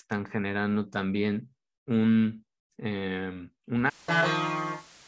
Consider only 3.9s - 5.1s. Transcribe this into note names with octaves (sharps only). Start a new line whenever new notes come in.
D3 E3
D#3 F3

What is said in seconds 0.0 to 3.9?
están generando también un, em, una